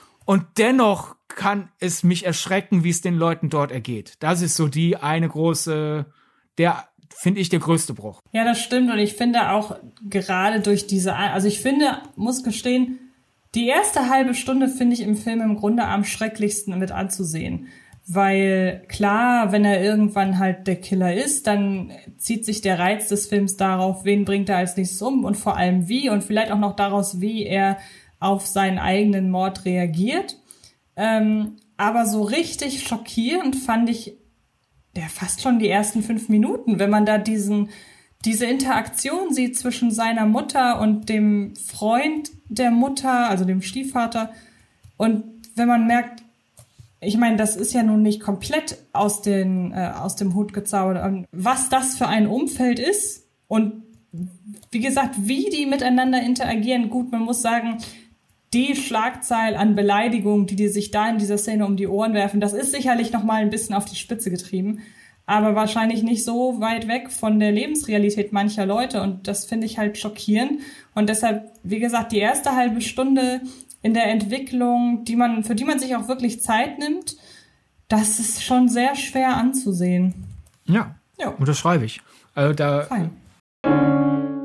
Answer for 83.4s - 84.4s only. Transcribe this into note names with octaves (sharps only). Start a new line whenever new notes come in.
D3 C#4